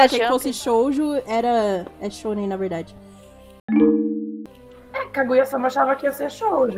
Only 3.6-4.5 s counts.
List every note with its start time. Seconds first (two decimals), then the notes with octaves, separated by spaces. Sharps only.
3.69 A3
3.72 D4
3.76 D#4
3.80 A#4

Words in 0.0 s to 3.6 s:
achei que fosse shoujo era... É shounen, na verdade.